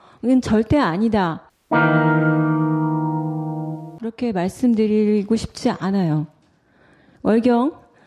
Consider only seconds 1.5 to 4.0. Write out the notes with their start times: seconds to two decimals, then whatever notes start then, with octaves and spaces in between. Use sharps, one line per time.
1.71 D#3 E3 A#3 D#4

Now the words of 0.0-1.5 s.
은 절대 아니다.